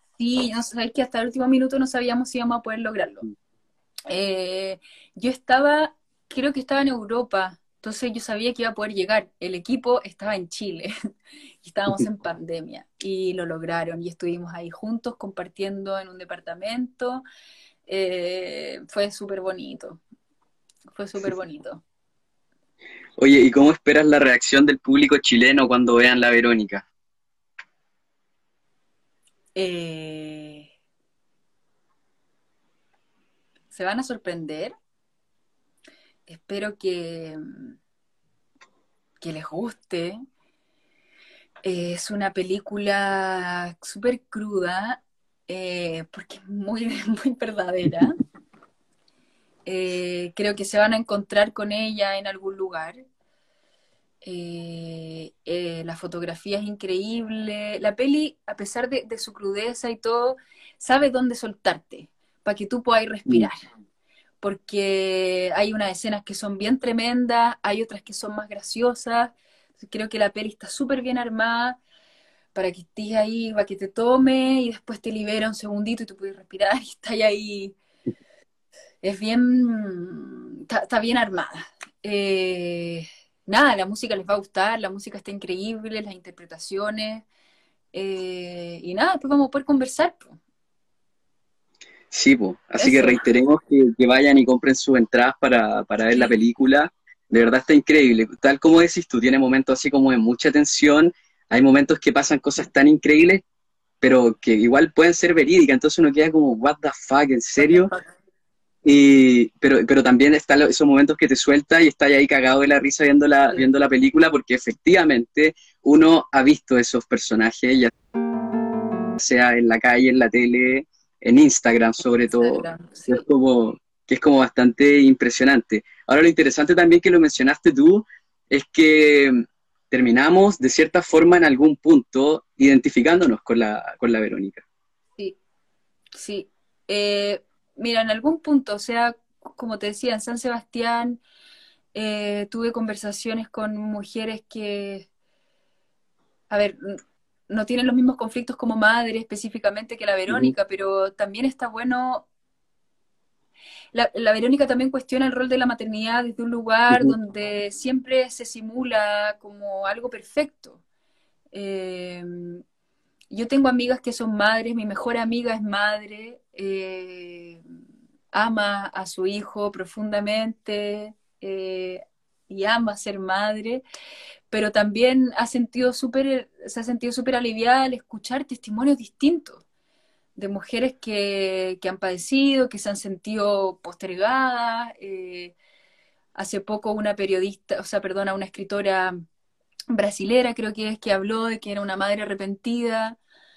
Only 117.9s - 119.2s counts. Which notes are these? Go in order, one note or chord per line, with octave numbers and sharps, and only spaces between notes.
A#3 G4
A2
A#3 A4
A2
F#3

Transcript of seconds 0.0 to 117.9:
Sí, no sabéis que hasta el último minuto no sabíamos si íbamos a poder lograrlo. Mm. Eh, yo estaba creo que estaba en Europa, entonces yo sabía que iba a poder llegar. El equipo estaba en Chile y estábamos en pandemia y lo lograron y estuvimos ahí juntos compartiendo en un departamento. Eh, fue súper bonito, fue súper bonito. Oye, ¿y cómo esperas la reacción del público chileno cuando vean la Verónica? Eh, se van a sorprender espero que, que les guste. Es una película súper cruda, eh, porque es muy, muy verdadera. Eh, creo que se van a encontrar con ella en algún lugar. Eh, la fotografía es increíble. La peli, a pesar de, de, su crudeza y todo, sabe dónde soltarte para que tú puedas respirar porque hay unas escenas que son bien tremendas, hay otras que son más graciosas. Creo que la peli está súper bien armada para que estés ahí, para que te tome y después te libera un segundito y tú puedes respirar y estás ahí. Es bien, está, bien armada. Eh, nada, la música les va a gustar, la música está increíble, las interpretaciones. Eh, y nada, pues vamos a poder conversar. Sí, pues. así que reiteremos que, vayan y compren sus entradas para, ver la película. De verdad está increíble. Tal como decís tú, tiene momentos así como de mucha tensión, hay momentos que pasan cosas tan increíbles, pero que igual pueden ser verídicas, entonces uno queda como, what the fuck, ¿en serio? Y, pero, pero también están esos momentos que te suelta y está ahí cagado de la risa viendo la, viendo la película, porque efectivamente uno ha visto esos personajes, ya